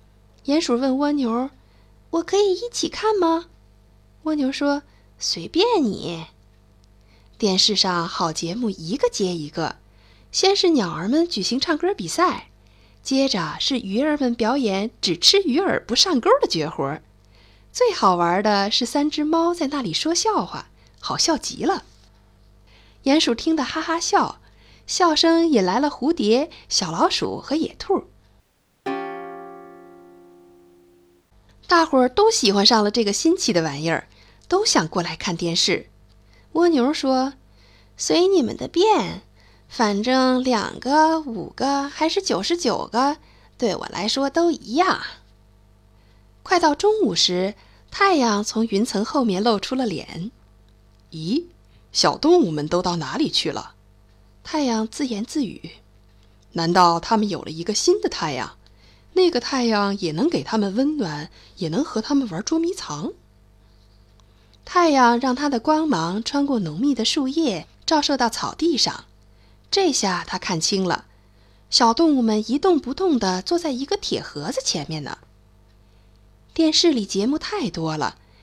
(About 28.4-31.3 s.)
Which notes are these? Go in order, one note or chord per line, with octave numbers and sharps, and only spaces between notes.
F3 C#4 F4 G4